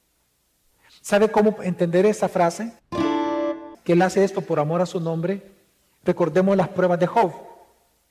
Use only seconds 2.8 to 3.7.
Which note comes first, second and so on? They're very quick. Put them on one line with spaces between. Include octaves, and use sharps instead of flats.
F4 D5 E4 D4 A4